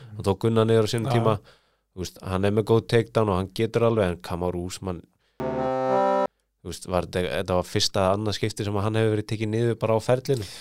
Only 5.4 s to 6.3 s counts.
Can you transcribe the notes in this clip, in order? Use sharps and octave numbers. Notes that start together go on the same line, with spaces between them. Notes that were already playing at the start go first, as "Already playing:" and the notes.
Already playing: D2 C3
C4
G3